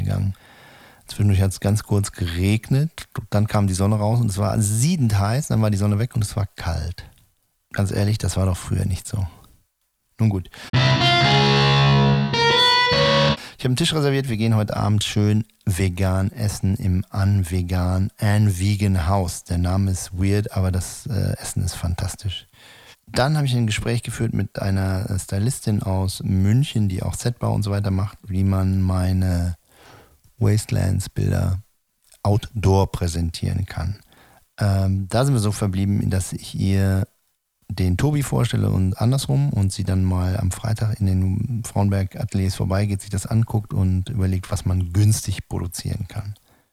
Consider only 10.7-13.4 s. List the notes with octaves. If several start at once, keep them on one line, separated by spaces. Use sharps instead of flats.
C3 E4
F4
C#2 G#4
A#4
B4
D2 C#5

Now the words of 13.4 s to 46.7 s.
ich habe einen Tisch reserviert. Wir gehen heute Abend schön vegan essen im Unvegan An Vegan House. Der Name ist weird, aber das äh, Essen ist fantastisch. Dann habe ich ein Gespräch geführt mit einer Stylistin aus München, die auch Setbau und so weiter macht, wie man meine Wastelands-Bilder outdoor präsentieren kann. Ähm, da sind wir so verblieben, dass ich ihr den Tobi vorstelle und andersrum und sie dann mal am Freitag in den Frauenberg Ateliers vorbeigeht, sich das anguckt und überlegt, was man günstig produzieren kann.